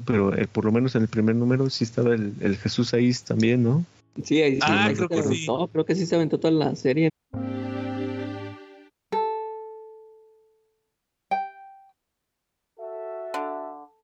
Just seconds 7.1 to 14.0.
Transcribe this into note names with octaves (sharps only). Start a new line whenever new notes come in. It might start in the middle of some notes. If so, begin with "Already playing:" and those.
G#2 A#3 C4 D4 G4
A4
G5
F#4 A4 E5
D3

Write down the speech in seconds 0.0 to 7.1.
pero eh, por lo menos en el primer número sí estaba el, el Jesús ahí también, ¿no? Sí, ahí sí, Ah, creo que aventó, creo que sí se aventó toda la serie,